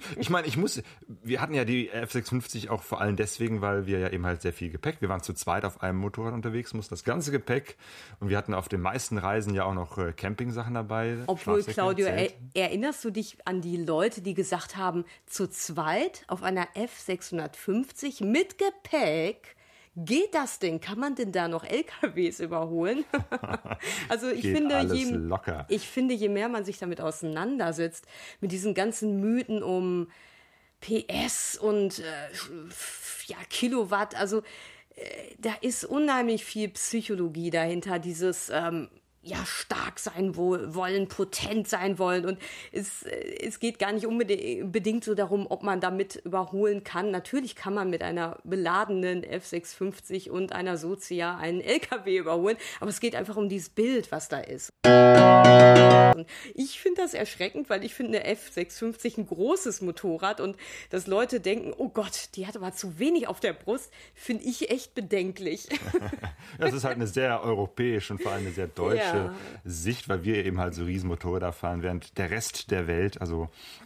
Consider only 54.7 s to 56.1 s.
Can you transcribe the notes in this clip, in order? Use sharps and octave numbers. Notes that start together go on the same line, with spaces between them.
B2 G#5
F#3 B3
B2 F#5
D#5
F#3 B3 C#5
D#5